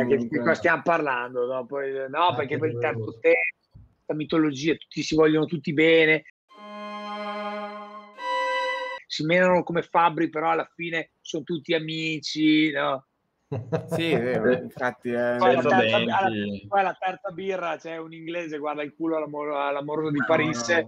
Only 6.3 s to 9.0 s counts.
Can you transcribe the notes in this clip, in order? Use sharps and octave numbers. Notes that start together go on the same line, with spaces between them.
G#3 C6
C5 B5